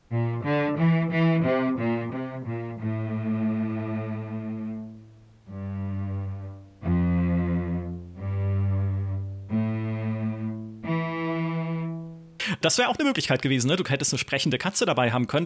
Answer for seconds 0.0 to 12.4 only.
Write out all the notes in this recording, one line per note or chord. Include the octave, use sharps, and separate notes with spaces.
A#2
D3
E3
E3
C3
A#2
C3
A#2
A2
G2
F2
G2
A2
E3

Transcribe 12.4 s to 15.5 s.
Das wäre auch eine Möglichkeit gewesen, ne? Du hättest eine sprechende Katze dabei haben können.